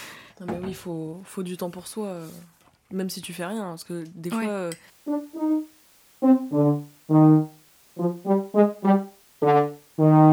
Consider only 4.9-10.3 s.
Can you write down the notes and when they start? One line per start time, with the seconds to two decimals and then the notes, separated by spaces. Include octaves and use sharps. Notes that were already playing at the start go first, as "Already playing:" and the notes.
5.07 D4
5.35 D#4
6.23 C4
6.52 D3
7.09 D#3
7.97 F3
8.26 G3
8.54 G#3
8.83 G3
9.41 D3
9.99 D#3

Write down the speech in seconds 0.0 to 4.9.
Non, mais oui, il faut, faut du temps pour soi même si tu fais rien parce que des fois euh,